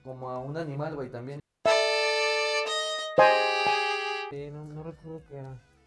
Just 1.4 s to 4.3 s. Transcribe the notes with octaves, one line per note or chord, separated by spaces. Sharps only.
A4 D5 E5
D#5
G4 G#4 C5 D#5 G#5
G#5